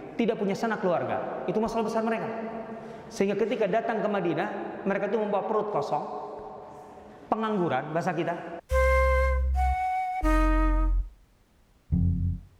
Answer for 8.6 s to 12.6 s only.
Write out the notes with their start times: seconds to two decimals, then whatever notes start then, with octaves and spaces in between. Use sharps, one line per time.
8.71 C2 C5
9.55 F#5
10.23 F1 D#4
11.92 F#1 F2